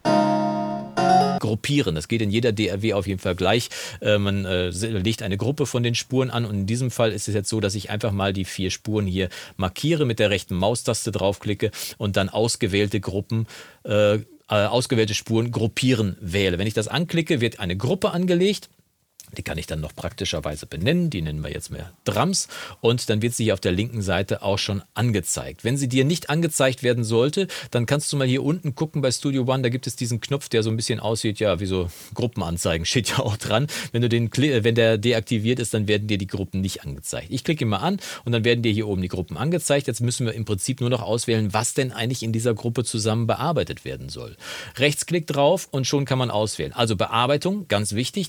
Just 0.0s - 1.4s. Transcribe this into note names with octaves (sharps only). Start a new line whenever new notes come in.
C#3 F3 G#3 D#4
C#3 F#3 F4
F#4
G#4